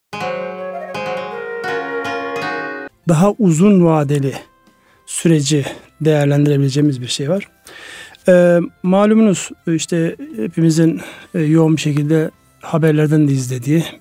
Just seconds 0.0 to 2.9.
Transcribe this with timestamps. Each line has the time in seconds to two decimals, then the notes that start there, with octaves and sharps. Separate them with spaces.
0.13 G#3
0.20 F#3 C5
0.58 C#5
0.73 F5
0.80 D#5
0.87 C#5
0.94 G#3 C5
1.06 F#3
1.17 G#3
1.31 A#4
1.64 C#4 F4 F#4
2.04 C#4 F4
2.36 G#4
2.42 D#4 F#4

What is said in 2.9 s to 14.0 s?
daha uzun vadeli süreci değerlendirebileceğimiz bir şey var. Ee, malumunuz işte hepimizin e, yoğun bir şekilde haberlerden de izlediği,